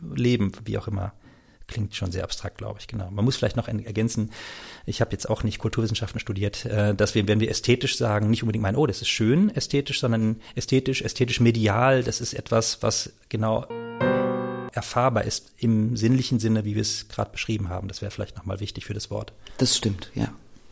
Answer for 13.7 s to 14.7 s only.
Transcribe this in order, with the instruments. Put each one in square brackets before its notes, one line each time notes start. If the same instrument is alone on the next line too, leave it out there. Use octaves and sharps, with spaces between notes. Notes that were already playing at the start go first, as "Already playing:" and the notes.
Already playing: [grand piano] A#2 A#4
B2 G3 C5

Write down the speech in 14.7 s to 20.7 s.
erfahrbar ist im sinnlichen Sinne, wie wir es gerade beschrieben haben. Das wäre vielleicht nochmal wichtig für das Wort. Das stimmt, ja.